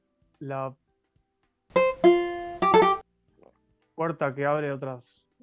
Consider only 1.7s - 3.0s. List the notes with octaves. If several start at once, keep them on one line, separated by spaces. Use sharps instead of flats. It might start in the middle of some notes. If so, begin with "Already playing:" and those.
C5
F4
G4
A4
G4